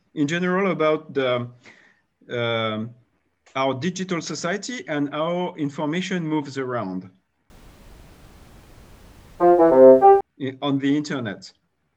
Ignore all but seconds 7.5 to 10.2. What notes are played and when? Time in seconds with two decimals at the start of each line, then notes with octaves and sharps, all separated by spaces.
9.41 F3
9.58 E3
9.71 C3
10.02 G4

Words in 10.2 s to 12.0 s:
on the internet.